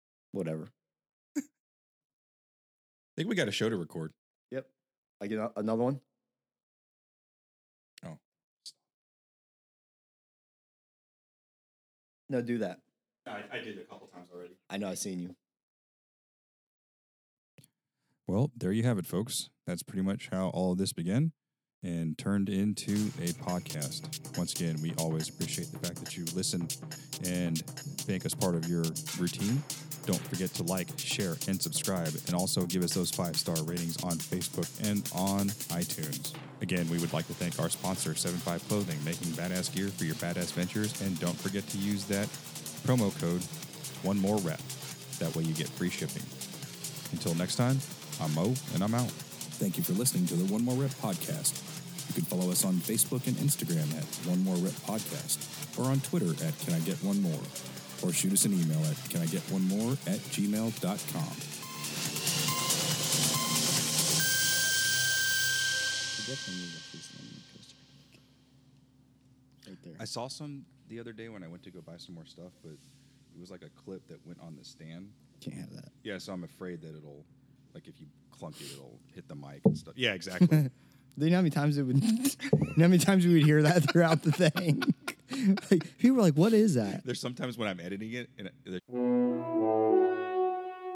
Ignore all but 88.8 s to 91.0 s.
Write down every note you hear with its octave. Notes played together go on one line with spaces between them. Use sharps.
B2
E4
A2
F#4
F#4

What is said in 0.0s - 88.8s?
Whatever. I think we got a show to record. Yep. I get another one. Oh. No, do that. I, I did a couple times already. I know I've seen you. Well, there you have it, folks. That's pretty much how all of this began and turned into a podcast. Once again, we always appreciate the fact that you listen and make us part of your routine. Don't forget to like, share, and subscribe, and also give us those five star ratings on Facebook and on iTunes. Again, we would like to thank our sponsor, 7Five Clothing, making badass gear for your badass ventures. And don't forget to use that promo code, one more rep. That way you get free shipping. Until next time, I'm Mo, and I'm out. Thank you for listening to the One More Rep podcast. You can follow us on Facebook and Instagram at One More Rep Podcast or on Twitter at Can I Get One More or shoot us an email at Can I Get One More at gmail.com. Right there. I saw some the other day when I went to go buy some more stuff, but it was like a clip that went on the stand. Can't have that. Yeah, so I'm afraid that it'll, like, if you clunk it, it'll hit the mic and stuff. Yeah, exactly. Do you know how many times it would? you know how many times we would hear that throughout the thing? like, people are like, "What is that, There's sometimes when I'm editing it in the